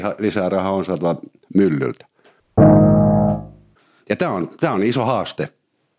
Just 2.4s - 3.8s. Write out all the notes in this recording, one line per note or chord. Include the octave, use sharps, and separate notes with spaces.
A#1 G#2 D#3 G#3 D#4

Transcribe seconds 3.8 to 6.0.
Ja tämä on, tämä on iso haaste,